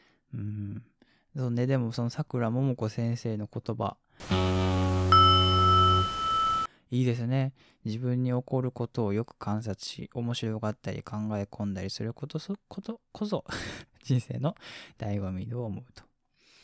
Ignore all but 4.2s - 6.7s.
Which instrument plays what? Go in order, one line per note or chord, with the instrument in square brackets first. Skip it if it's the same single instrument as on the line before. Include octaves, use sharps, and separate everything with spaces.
[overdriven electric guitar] F#2
[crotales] E6